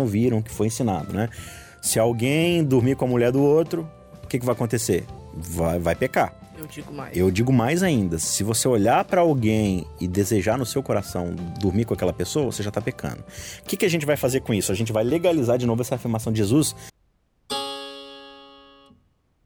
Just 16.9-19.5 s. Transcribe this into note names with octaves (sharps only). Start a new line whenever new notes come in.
C#4 G#4 D6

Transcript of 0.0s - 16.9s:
ouviram o que foi ensinado, né? Se alguém dormir com a mulher do outro, o que, que vai acontecer? Vai, vai pecar. Eu digo mais. Eu digo mais ainda. Se você olhar para alguém e desejar no seu coração dormir com aquela pessoa, você já está pecando. O que, que a gente vai fazer com isso? A gente vai legalizar de novo essa afirmação de Jesus,